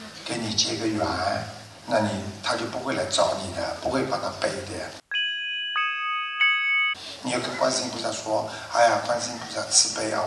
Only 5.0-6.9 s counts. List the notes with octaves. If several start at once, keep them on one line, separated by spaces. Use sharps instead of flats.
G#6 D#7 F#7
D#6 G#6 C#7 E7
G#6 C#7 F#7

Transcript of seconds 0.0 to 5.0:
给你结个缘，那你他就不会来找你的，不会把他背的。